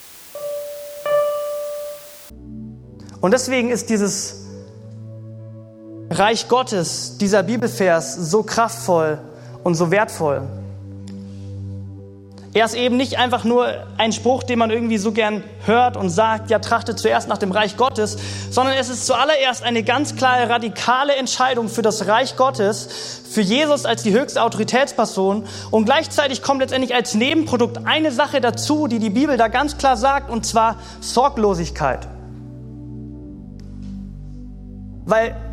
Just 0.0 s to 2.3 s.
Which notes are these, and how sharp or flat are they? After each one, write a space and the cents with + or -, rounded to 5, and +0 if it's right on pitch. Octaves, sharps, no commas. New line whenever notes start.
D5 -15
D5 +0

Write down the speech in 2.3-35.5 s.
Und deswegen ist dieses Reich Gottes, dieser Bibelvers so kraftvoll und so wertvoll. Er ist eben nicht einfach nur ein Spruch, den man irgendwie so gern hört und sagt, ja, trachtet zuerst nach dem Reich Gottes, sondern es ist zuallererst eine ganz klare, radikale Entscheidung für das Reich Gottes, für Jesus als die höchste Autoritätsperson und gleichzeitig kommt letztendlich als Nebenprodukt eine Sache dazu, die die Bibel da ganz klar sagt, und zwar Sorglosigkeit. Weil